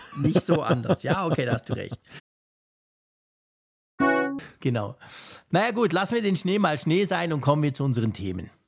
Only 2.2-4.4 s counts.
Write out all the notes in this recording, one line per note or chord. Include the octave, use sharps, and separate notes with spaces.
E3 C#4 F#4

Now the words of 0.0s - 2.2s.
nicht, nicht so anders. Ja, okay, da hast du recht.